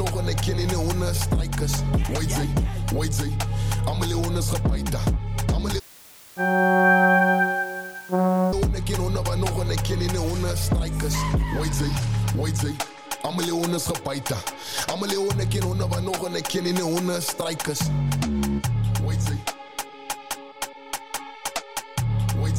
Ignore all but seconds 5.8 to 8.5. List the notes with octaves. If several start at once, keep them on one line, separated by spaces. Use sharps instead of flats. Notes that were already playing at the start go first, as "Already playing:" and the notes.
F#3 G5
F#3